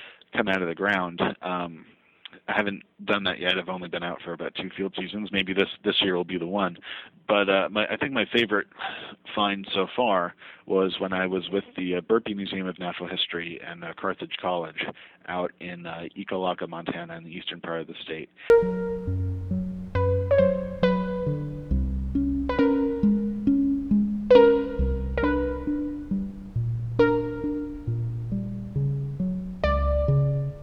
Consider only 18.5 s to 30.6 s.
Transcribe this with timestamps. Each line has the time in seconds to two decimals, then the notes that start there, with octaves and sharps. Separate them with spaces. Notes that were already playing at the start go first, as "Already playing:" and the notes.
Already playing: A#4
18.62 F#3
19.07 F#2
19.51 F#3
19.95 F#2 B4
20.31 C#5
20.38 F#3 C5
20.82 F#3 B4
21.26 D3
21.71 C2
22.15 C#4
22.49 B4
22.59 C#4 A#4
23.03 G#3
23.47 C#4
23.91 G#3
24.31 B4
24.35 C#4 A#4
24.79 C2
25.18 A#4
25.23 D4 B4
25.67 D4
26.11 G3
26.56 A#2
26.99 D4 A#4
27.44 D4
27.87 A#2
28.32 G3
28.76 C#3
29.20 F#3
29.64 C#2 D5
30.08 C#3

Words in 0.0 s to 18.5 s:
come out of the ground. Um, I haven't done that yet. I've only been out for about two field seasons. Maybe this this year will be the one. But uh, my, I think my favorite find so far was when I was with the uh, Burpee Museum of Natural History and uh, Carthage College out in uh, Montana, in the eastern part of the state.